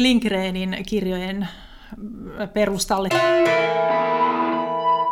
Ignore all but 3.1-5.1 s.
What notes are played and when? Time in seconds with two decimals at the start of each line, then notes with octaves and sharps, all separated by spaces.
3.11 F4 E5 F#5
3.45 E3 A3 A#3
3.90 E2 B5
4.53 B5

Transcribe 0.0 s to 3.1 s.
Lindgrenin kirjojen perustalle